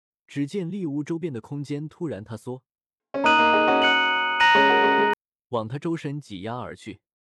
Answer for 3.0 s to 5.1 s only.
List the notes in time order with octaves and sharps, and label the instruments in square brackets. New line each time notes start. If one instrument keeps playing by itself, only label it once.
[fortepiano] C#4
[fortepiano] A#3 D#4 [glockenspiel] A#5 D#6 F#6 D#7 F#7
[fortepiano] A#3 D#4
D#4 G#4
C#4 F#4
[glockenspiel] F#6 C#7 F#7
A#5 F#6 A#6 D#7 F#7
[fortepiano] G#3 C#4
F#4 A#4
G#3 C#4
G#3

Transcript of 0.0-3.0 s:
只见厉乌周边的空间突然塌缩，